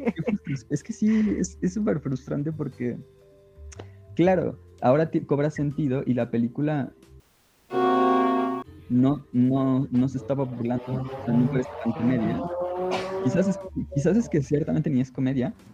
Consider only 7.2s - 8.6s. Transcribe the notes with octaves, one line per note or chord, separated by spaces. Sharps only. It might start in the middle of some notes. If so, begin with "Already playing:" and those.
C3 A#3 F#4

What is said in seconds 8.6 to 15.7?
no, no, no se estaba burlando, o sea, comedia. Quizás es, quizás es que ciertamente ni es comedia,